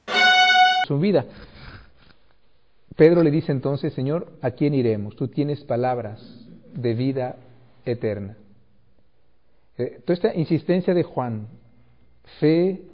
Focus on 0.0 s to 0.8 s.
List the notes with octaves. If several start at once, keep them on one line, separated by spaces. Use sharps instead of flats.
F#5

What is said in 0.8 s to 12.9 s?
son vida. Pedro le dice entonces, Señor, ¿a quién iremos? Tú tienes palabras de vida eterna. Eh, toda esta insistencia de Juan, fe,